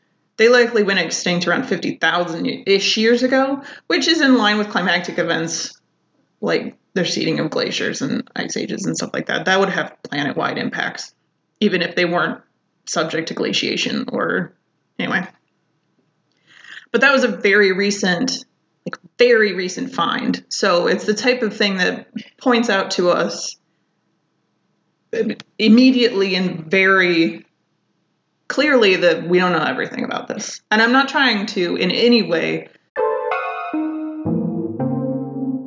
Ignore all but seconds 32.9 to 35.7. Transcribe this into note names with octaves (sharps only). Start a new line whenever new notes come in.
A4 B4 C5 D5 A5
F5 F#5 C#6 D#6 E6 F#6
D#4
G#2 E3 F3 A#3
C#3 A#3 C4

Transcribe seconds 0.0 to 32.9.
They likely went extinct around 50,000 ish years ago, which is in line with climatic events like the sheeting of glaciers and ice ages and stuff like that. That would have planet wide impacts, even if they weren't subject to glaciation or anyway. But that was a very recent, like very recent find. So it's the type of thing that points out to us immediately and very clearly that we don't know everything about this. And I'm not trying to in any way